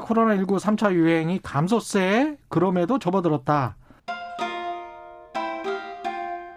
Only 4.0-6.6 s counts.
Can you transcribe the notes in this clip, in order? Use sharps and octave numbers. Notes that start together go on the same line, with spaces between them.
C5 F5 C6
F4 A#4 D#5
E4 C5 G5
G4 D#5 F5
F4 G5